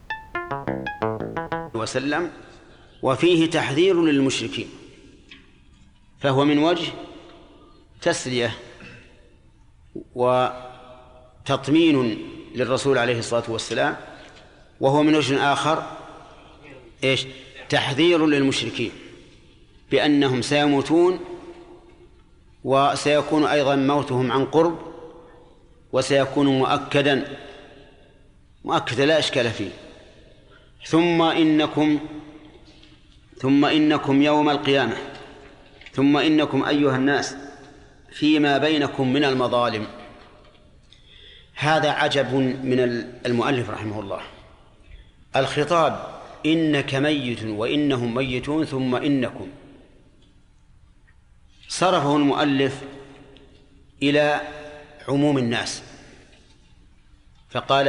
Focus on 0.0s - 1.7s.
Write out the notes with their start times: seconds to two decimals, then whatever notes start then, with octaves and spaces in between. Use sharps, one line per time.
0.10 A5
0.35 F4
0.51 C#3
0.68 C2
0.87 G#5
1.02 A2
1.20 A1
1.37 E3
1.52 E3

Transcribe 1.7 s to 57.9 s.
وسلم وفيه تحذير للمشركين. فهو من وجه تسلية وتطمين للرسول عليه الصلاة والسلام وهو من وجه آخر إيش؟ تحذير للمشركين بأنهم سيموتون وسيكون أيضا موتهم عن قرب وسيكون مؤكدا مؤكدا لا إشكال فيه. ثم إنكم ثم إنكم يوم القيامة. ثم إنكم أيها الناس فيما بينكم من المظالم. هذا عجب من المؤلف رحمه الله. الخطاب إنك ميت وإنهم ميتون ثم إنكم. صرفه المؤلف إلى عموم الناس. فقال